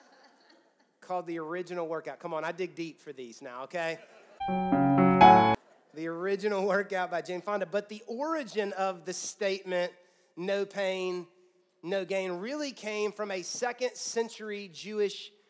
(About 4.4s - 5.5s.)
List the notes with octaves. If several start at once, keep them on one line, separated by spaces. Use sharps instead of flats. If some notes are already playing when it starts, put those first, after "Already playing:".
Already playing: G5
F#3
C#3
F#3
A2 F#5 G#5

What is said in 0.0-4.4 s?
called The Original Workout. Come on, I dig deep for these now, okay?